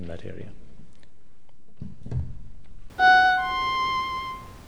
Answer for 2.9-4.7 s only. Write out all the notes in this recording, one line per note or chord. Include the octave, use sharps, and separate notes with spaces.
F#5
C6